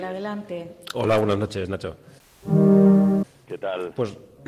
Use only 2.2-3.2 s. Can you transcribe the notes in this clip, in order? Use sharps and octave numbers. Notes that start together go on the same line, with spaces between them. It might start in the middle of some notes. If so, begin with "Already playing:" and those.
D#3 G3